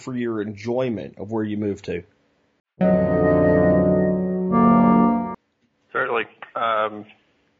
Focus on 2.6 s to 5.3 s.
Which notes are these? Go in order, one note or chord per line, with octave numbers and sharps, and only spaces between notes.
A1 F2 D3 F#3 D#5
G1 D2 A#3 D5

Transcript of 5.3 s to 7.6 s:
Certainly. Um,